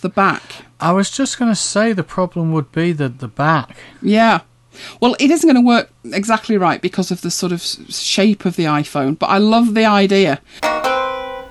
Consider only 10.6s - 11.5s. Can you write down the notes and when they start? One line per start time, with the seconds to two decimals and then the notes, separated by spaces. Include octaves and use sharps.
10.63 D#3 A#3 F#4
10.84 C4 B4 G5 C6